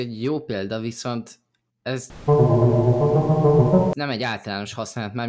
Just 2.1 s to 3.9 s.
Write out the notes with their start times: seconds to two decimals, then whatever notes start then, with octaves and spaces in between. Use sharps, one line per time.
2.28 D3
2.38 B2
2.49 A#2
2.61 B2
2.71 A#2
2.86 B2
3.00 D3
3.15 D#3
3.29 D#3
3.44 D3
3.58 B2
3.72 F#3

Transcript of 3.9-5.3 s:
nem egy általános használat, mert